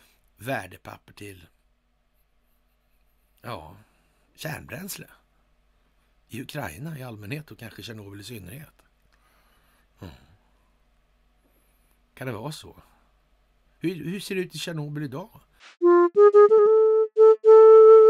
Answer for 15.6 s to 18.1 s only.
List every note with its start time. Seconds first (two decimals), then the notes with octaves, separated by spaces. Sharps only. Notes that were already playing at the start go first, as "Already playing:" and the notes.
15.82 F4
16.16 G#4
16.34 G#4
16.50 A4
16.59 G#4
16.67 A4
17.17 A4
17.45 A4